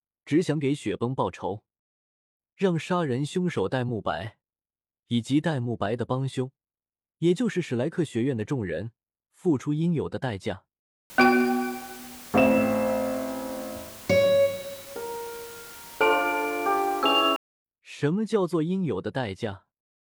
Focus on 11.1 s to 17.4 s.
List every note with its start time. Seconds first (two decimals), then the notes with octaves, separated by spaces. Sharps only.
11.18 B3 F#4 G5
12.34 A1 C4 E5 E7
14.09 C#5
14.96 A#4
16.01 D4 F4 A4 A5 D7
16.66 G4
17.03 E3 C#4 G#4 E6 F7